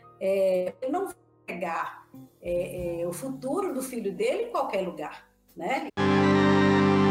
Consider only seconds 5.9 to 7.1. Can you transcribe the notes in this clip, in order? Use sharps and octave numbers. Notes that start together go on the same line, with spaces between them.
G2 D3 G3 C4 G#5
G#5
B5
A#5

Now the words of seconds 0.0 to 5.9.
É, ele não vai pegar é, é, o futuro do filho dele em qualquer lugar, né?